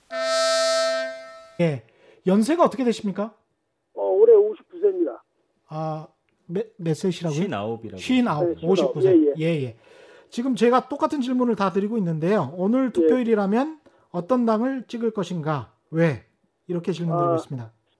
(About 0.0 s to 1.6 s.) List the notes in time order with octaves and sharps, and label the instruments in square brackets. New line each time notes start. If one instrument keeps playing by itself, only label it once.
[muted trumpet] C4 [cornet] E5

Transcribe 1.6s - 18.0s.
예. 연세가 어떻게 되십니까? 어, 올해 59세입니다. 아, 몇, 몇 세시라고요? 59이라고. 59, 네, 59세. 예, 예. 예, 예. 지금 제가 똑같은 질문을 다 드리고 있는데요. 오늘 투표일이라면 예. 어떤 당을 찍을 것인가? 왜? 이렇게 질문 드리고 아, 있습니다.